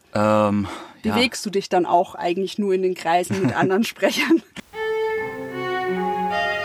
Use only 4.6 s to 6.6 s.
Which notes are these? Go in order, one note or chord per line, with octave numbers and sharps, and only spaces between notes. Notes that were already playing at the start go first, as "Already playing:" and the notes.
A4
C3
F#4
F#3 G#4
D#5 F5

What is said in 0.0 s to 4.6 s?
ähm, bewegst ja. du dich dann auch eigentlich nur in den Kreisen mit anderen Sprechern?